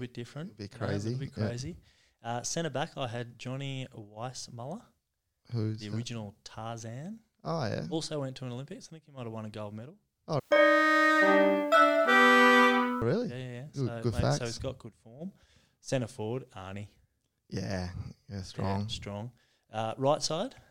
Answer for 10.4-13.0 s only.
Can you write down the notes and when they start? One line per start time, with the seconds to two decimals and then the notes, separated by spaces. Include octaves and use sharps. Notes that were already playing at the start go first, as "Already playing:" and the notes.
10.52 D#4 D5
11.22 G3 D4
11.72 D4 E5 E6 F#6
12.07 B3 G4 B4